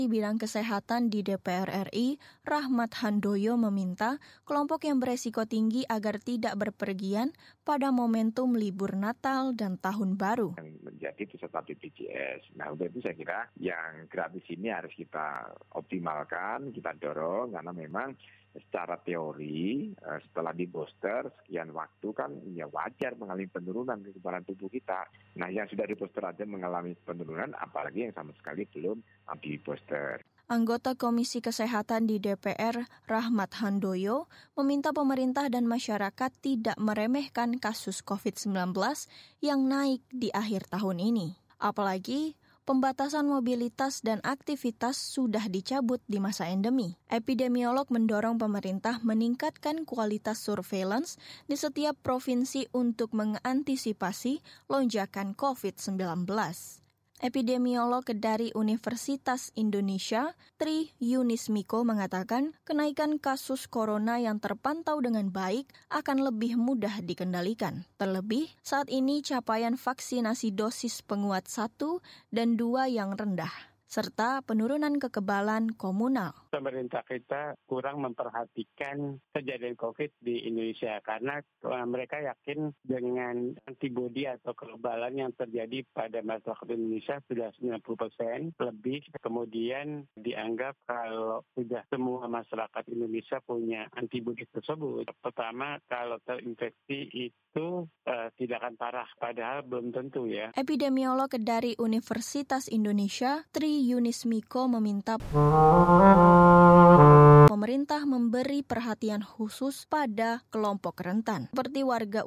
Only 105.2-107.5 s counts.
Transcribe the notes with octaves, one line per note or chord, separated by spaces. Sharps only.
D3
D#3
F3
F3
G3
F3
D3